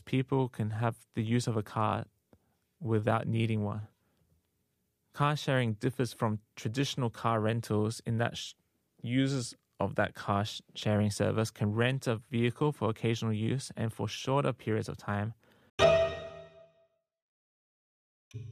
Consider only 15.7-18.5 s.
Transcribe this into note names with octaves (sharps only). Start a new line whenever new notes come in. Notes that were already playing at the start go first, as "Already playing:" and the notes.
G4 A#4 D#5 E5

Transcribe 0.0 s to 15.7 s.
people can have the use of a car without needing one. Car sharing differs from traditional car rentals in that sh- users of that car sh- sharing service can rent a vehicle for occasional use and for shorter periods of time